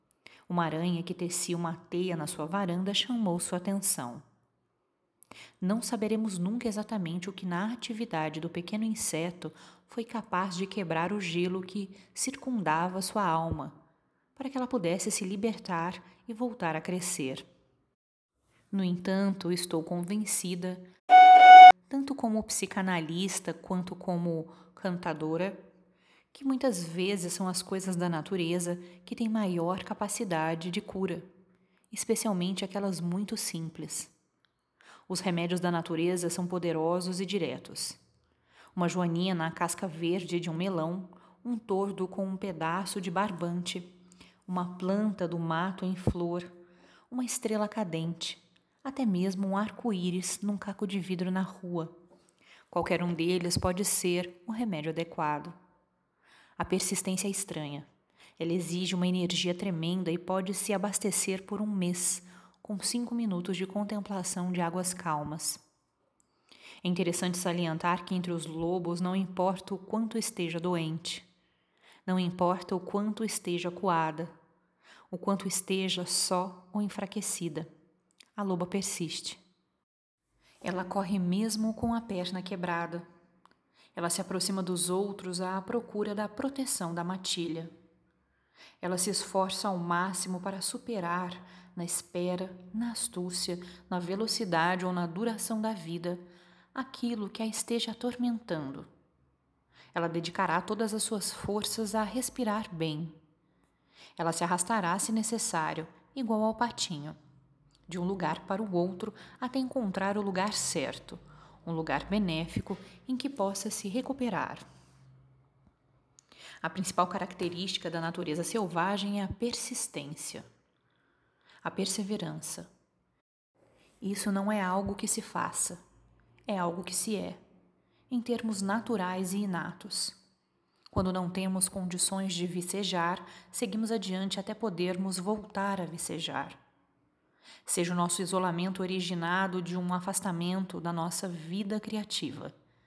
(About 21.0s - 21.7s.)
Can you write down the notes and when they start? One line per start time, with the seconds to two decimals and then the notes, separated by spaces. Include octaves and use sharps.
21.11 F#5
21.39 F#5